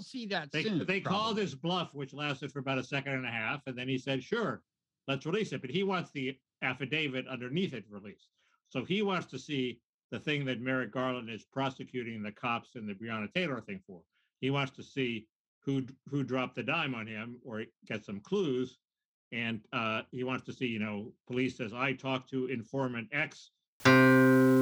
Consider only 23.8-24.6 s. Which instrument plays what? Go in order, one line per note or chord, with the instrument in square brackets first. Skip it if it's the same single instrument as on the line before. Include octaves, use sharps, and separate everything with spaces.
[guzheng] C3